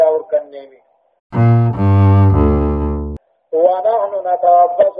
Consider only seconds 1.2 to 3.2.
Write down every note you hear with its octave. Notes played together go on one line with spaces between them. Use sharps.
A#2
G2
D2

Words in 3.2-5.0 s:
ونحن نتربص